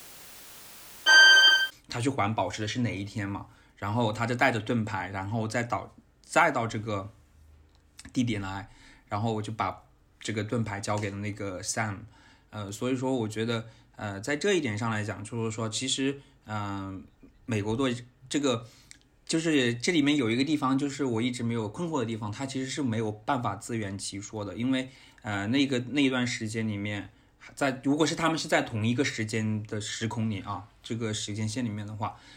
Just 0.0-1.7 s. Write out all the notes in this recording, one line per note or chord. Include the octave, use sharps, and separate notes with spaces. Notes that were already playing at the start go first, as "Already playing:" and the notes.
G6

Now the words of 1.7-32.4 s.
他去还宝石的是哪一天嘛，然后他就带着盾牌，然后再到再到这个地点来，然后我就把 这个盾牌交给了那个 Sam，呃，所以说我觉得呃，在这一点上来讲，就是说其实嗯，美国队。这个就是这里面有一个地方，就是我一直没有困惑的地方，它其实是没有办法自圆其说的，因为呃，那个那一段时间里面，在如果是他们是在同一个时间的时空里啊，这个时间线里面的话，